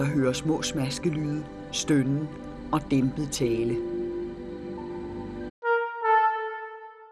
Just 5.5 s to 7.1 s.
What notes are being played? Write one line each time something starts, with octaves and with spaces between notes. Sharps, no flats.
A#4
A4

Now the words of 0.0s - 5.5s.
hører små smaskelyde, stønnen og dæmpet tale.